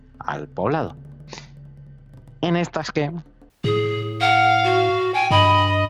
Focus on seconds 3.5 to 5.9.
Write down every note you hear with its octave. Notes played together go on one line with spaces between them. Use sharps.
A2 G#4
F5 F#5
F#4
G5 G#5
G2 D#5 B5